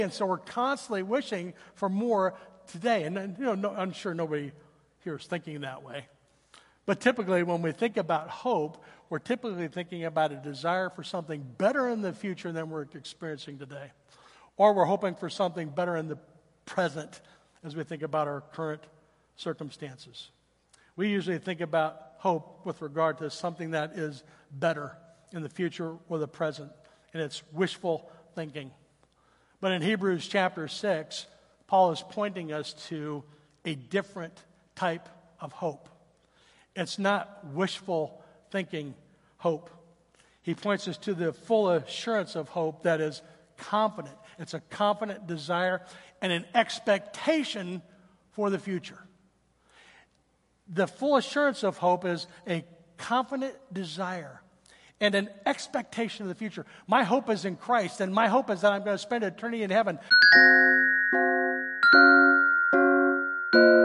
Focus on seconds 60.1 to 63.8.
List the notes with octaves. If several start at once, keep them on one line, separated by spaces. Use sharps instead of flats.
F#6
G#6
C4 F#4 C5 F5 G#5 A#6
C4 F#4 C5 F5 G#5
F6
C#4 F#4 C#5 F5 F#6
C#4 F#4 C#5 F5
A#3 F4 C5 D#5 F#6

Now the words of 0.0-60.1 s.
And so we're constantly wishing for more today. And, you know, no, I'm sure nobody here is thinking that way. But typically, when we think about hope, we're typically thinking about a desire for something better in the future than we're experiencing today. Or we're hoping for something better in the present as we think about our current circumstances. We usually think about hope with regard to something that is better in the future or the present, and it's wishful thinking. But in Hebrews chapter 6, Paul is pointing us to a different type of hope. It's not wishful thinking hope. He points us to the full assurance of hope that is confident. It's a confident desire and an expectation for the future. The full assurance of hope is a confident desire and an expectation of the future. My hope is in Christ, and my hope is that I'm going to spend eternity in heaven.